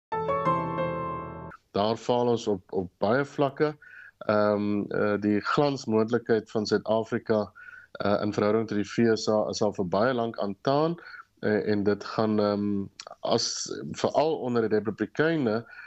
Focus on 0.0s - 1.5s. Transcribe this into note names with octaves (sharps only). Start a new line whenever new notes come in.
E1 A4 A5
C#5 C#6
E2 C3 E3 C5 C6
E1 C5